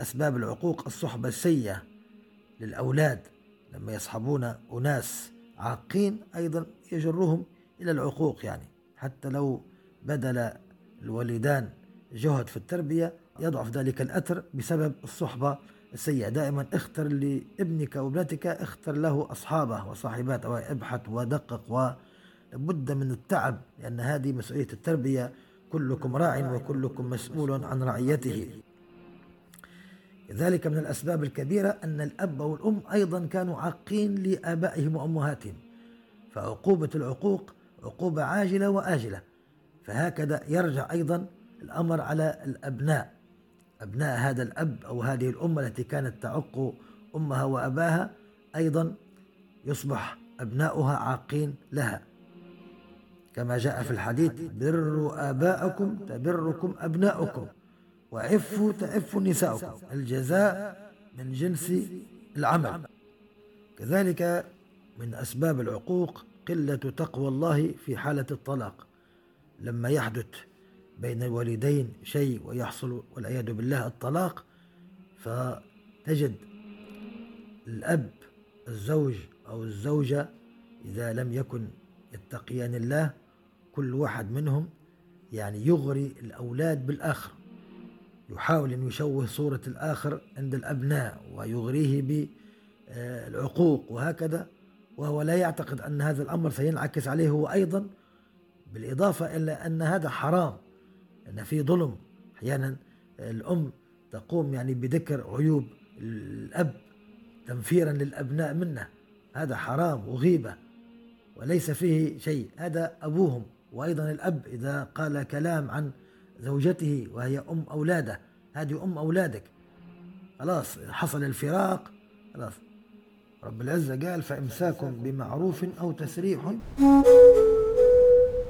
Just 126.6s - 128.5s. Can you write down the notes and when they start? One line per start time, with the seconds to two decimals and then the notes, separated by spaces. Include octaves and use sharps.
126.79 C#4
127.05 B4
127.34 A4
127.76 B4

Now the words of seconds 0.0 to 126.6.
أسباب العقوق الصحبة السيئة للأولاد. لما يصحبون أناس عاقين أيضا يجرهم إلى العقوق يعني. حتى لو بذل الوالدان جهد في التربية يضعف ذلك الأثر بسبب الصحبة السيئة. دائما اختر لابنك وابنتك اختر له أصحابه وصاحباته وابحث ودقق ولابد من التعب لأن هذه مسؤولية التربية. كلكم راع وكلكم مسؤول عن رعيته. ذلك من الأسباب الكبيرة أن الأب والأم أيضا كانوا عاقين لآبائهم وأمهاتهم. فعقوبة العقوق عقوبة عاجلة وآجلة. فهكذا يرجع أيضا الأمر على الأبناء. أبناء هذا الأب أو هذه الأم التي كانت تعق أمها وأباها أيضا يصبح أبناؤها عاقين لها. كما جاء في الحديث بروا آباءكم تبركم أبناؤكم وعفوا تعف نساؤكم. الجزاء من جنس العمل. كذلك من أسباب العقوق قلة تقوى الله في حالة الطلاق. لما يحدث بين الوالدين شيء ويحصل والعياذ بالله الطلاق فتجد الأب الزوج أو الزوجة إذا لم يكن يتقيان الله كل واحد منهم يعني يغري الأولاد بالآخر. يحاول أن يشوه صورة الآخر عند الأبناء ويغريه بالعقوق وهكذا وهو لا يعتقد أن هذا الأمر سينعكس عليه هو أيضا بالإضافة إلى أن هذا حرام. أن في ظلم. أحيانا الأم تقوم يعني بذكر عيوب الأب تنفيرا للأبناء منه. هذا حرام وغيبة وليس فيه شيء. هذا أبوهم وأيضا الأب إذا قال كلام عن زوجته وهي أم أولاده. هذه أم أولادك. خلاص حصل الفراق. خلاص. رب العزة قال فإمساكم بمعروف أو تسريح